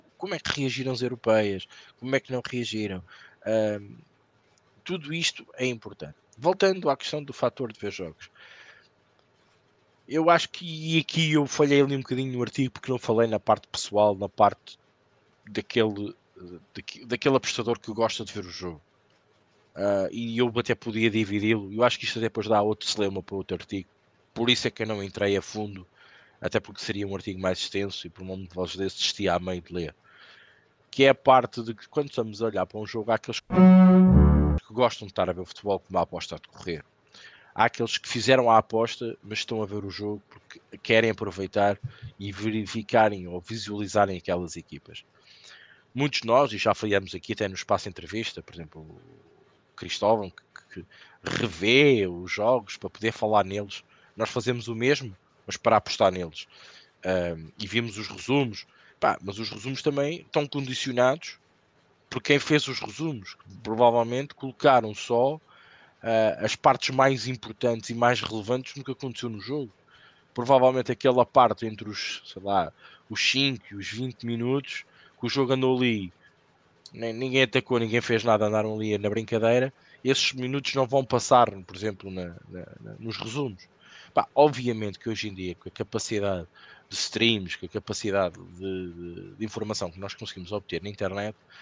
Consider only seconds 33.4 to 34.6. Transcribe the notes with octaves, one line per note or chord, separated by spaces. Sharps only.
F#3
D2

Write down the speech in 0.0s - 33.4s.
como é que reagiram as europeias, como é que não reagiram. Um, tudo isto é importante. Voltando à questão do fator de ver jogos. Eu acho que e aqui eu falhei ali um bocadinho no artigo porque não falei na parte pessoal, na parte daquele, daquele apostador que gosta de ver o jogo. Uh, e eu até podia dividi-lo. Eu acho que isto depois dá outro celema para outro artigo. Por isso é que eu não entrei a fundo, até porque seria um artigo mais extenso e por um momento de voz desse desistia a meio de ler. Que é a parte de que quando estamos a olhar para um jogo, há aqueles